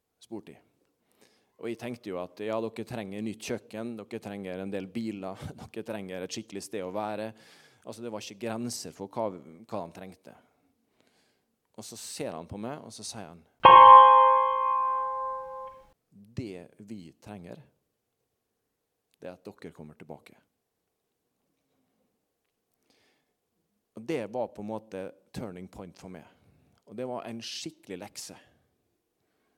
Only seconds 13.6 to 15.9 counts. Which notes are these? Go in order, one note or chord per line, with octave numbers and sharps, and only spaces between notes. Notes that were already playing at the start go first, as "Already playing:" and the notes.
C5 G#5 A#5 C6 C#6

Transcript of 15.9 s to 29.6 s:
det vi trenger, det er at dere kommer tilbake. Og Det var på en måte turning point for meg. Og det var en skikkelig lekse.